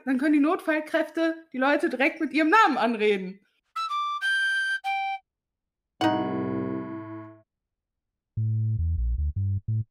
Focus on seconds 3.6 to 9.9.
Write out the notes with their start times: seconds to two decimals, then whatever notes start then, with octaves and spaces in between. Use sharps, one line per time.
3.75 E6
3.89 D6
4.21 G6
4.84 G5
6.01 C2 A2 D#4 F#5
8.37 A2
8.79 E2
8.98 A#1
9.18 D2
9.36 G2
9.68 A2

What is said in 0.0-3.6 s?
dann können die Notfallkräfte die Leute direkt mit ihrem Namen anreden.